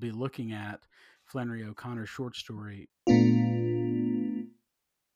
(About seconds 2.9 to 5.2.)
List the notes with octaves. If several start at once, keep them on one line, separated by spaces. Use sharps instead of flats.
A#2 A3 B3 D4 F4